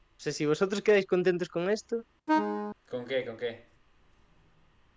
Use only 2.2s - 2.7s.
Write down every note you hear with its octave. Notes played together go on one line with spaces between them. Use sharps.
D#4
G#3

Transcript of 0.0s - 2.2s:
O sea, si vosotros quedáis contentos con esto,